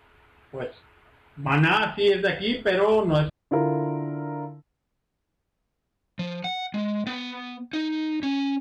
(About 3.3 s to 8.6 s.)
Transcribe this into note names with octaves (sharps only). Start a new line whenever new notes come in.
D3 E4 F4 A#4
F3
F#5
G#3
B3
D#4
C#4